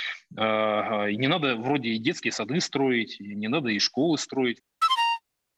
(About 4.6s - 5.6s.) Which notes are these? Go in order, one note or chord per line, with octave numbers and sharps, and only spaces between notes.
E6
C6
A#5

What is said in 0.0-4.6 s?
э, и не надо вроде и детские сады строить, и не надо и школы строить